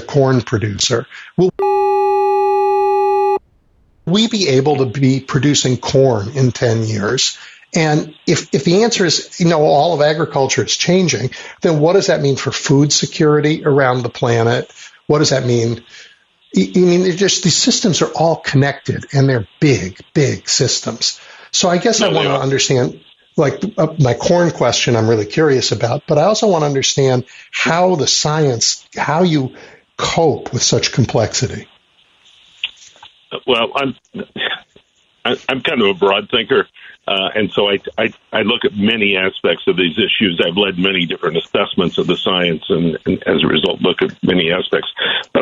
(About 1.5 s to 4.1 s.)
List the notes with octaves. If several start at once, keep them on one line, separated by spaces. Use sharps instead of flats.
G4 G#5